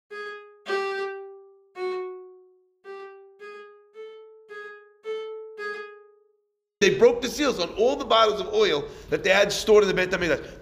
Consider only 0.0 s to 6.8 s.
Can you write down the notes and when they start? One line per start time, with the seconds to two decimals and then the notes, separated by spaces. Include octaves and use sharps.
0.11 G#4
0.67 G4
1.76 F#4
2.85 G4
3.40 G#4
3.95 A4
4.49 G#4
5.04 A4
5.59 G#4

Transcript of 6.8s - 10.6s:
They broke the seals on all the bottles of oil that they had stored in the Beit HaMikdash.